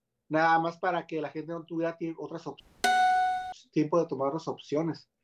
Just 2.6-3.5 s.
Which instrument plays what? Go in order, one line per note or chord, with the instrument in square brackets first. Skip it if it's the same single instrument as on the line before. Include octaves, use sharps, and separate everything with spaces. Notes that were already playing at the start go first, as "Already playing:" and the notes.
[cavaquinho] F#5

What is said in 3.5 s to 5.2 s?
tiempo de tomar otras opciones.